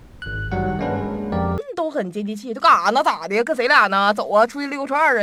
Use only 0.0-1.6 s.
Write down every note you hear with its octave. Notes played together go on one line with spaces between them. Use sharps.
G#1 F#6
G2 D#3 F#3 G3 F#5
G#3 A#3 C#4 D4 B4
G#3
F2 G4 A#4 D5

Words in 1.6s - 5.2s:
都很接地气，都干啥呢？咋的？跟谁俩呢？走啊，出去溜串啊！